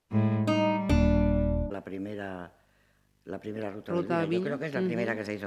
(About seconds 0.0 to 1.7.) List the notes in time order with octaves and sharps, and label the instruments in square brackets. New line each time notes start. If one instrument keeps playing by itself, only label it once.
[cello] A2 G#3
[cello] G3 [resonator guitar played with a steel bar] D#4
[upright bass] D#1 [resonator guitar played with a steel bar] D4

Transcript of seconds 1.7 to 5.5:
la primera, la primera ruta, Ruta del vino. Yo creo que es la primera que se hizo